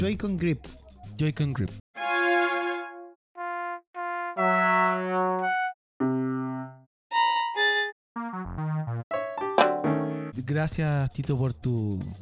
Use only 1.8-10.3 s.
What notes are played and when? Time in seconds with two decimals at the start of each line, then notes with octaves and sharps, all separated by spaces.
1.99 F4 C#5 F5 G#5
3.37 F4
3.96 F4
4.38 F#3 E5
5.42 F#5
6.00 C3
7.13 A#5 B5
7.55 G#4 A6
8.16 A#3
8.33 F#3
8.45 F1
8.58 D#3
8.87 A#2
9.11 C#5 E5
9.37 G4 A5
9.58 D3 F#3 C4
9.84 D#3 A3 C#4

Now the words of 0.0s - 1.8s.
Joy-Con Grips. Joy-Con Grip.